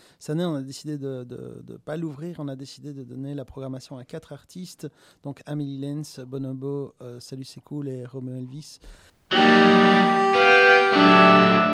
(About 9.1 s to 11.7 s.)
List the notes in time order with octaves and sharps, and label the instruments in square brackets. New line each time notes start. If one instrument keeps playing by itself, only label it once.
[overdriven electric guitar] F#3 G3 [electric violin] A#3 D#4 [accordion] G4
[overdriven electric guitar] B3 [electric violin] F5 G5
[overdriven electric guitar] F#3 A3 [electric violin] D4 E5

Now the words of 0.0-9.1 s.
Cette année, on a décidé de ne pas l'ouvrir. On a décidé de donner la programmation à quatre artistes. Donc Amélie Lenz, Bonobo, euh, Salut c'est cool et Romeo Elvis.